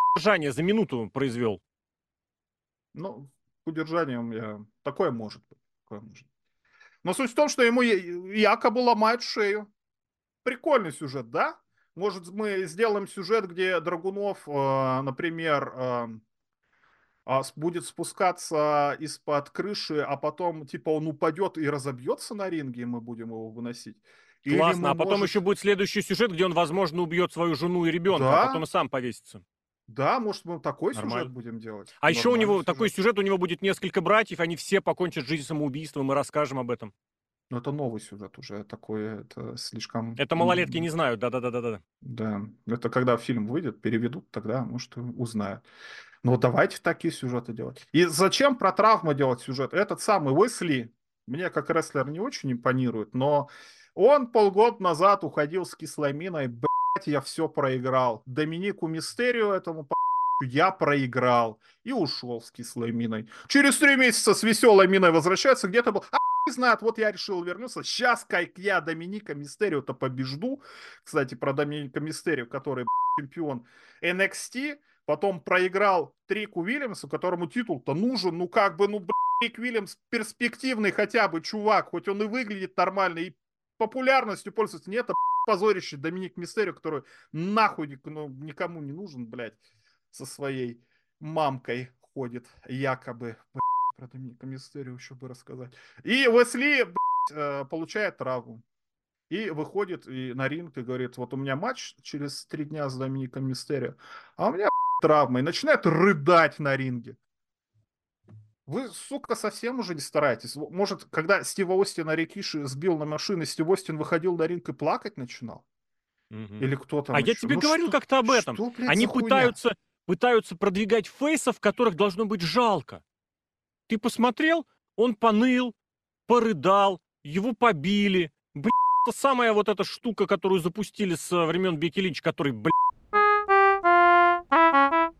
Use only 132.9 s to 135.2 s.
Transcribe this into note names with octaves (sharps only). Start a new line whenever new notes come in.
G#4
G4
F4
C#4
E4
C#4
E4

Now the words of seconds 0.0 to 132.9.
удержания за минуту произвел. Ну, удержанием я... Такое может быть. Такое может. Но суть в том, что ему якобы ломают шею. Прикольный сюжет, да? Может, мы сделаем сюжет, где Драгунов, э, например, э, а, будет спускаться из-под крыши, а потом, типа, он упадет и разобьется на ринге, и мы будем его выносить. Классно. А потом может, еще будет следующий сюжет, где он, возможно, убьет свою жену и ребенка, Да. а потом и сам повесится. Да, может, мы такой Нормально. сюжет будем делать. А еще у Нормальный него такой сюжет, у него будет несколько братьев, они все покончат жизнь самоубийством, мы расскажем об этом. Ну, это новый сюжет уже такой, это слишком... Это малолетки не знают, да-да-да-да-да. Да, это когда фильм выйдет, переведут, тогда, может, узнают. Ну, давайте такие сюжеты делать. И зачем про травмы делать сюжет? Этот самый Уэсли, мне как рестлер не очень импонирует, но он полгода назад уходил с кислой миной, блядь, я все проиграл. Доминику Мистерию этому я проиграл. И ушел с кислой миной. Через три месяца с веселой миной возвращается, где-то был... А знает, вот я решил вернуться. Сейчас, как я Доминика Мистерио-то побежду. Кстати, про Доминика Мистерио, который чемпион NXT, потом проиграл Трику Уильямсу, которому титул-то нужен. Ну, как бы, ну, Трик Уильямс перспективный хотя бы чувак, хоть он и выглядит нормально, и популярностью пользуется. Нет, это позорище Доминик Мистерио, который нахуй ну, никому не нужен, блядь со своей мамкой ходит, якобы. Блядь, про Доминика Мистерио еще бы рассказать. И Уэсли блядь, э, получает травму. И выходит и на ринг и говорит, вот у меня матч через три дня с Домиником Мистерио, а у меня травма. И начинает рыдать на ринге. Вы, сука, совсем уже не стараетесь. Может, когда Стива Остина Рикиши сбил на машину, Стив Остин выходил на ринг и плакать начинал? Угу. Или кто там А еще? я тебе ну говорил что, как-то об этом. Что, блядь, Они хуйня? пытаются пытаются продвигать фейсов, которых должно быть жалко. Ты посмотрел, он поныл, порыдал, его побили. Это самая вот эта штука, которую запустили с времен Бекки Линч, который, блин,